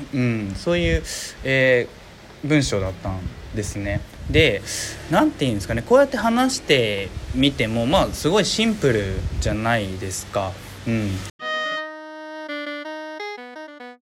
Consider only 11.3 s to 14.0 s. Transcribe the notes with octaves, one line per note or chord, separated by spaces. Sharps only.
B3 D#5
B3
D4
D#4
D4
D4
D#4
G#4
B3
D#4
D4
B3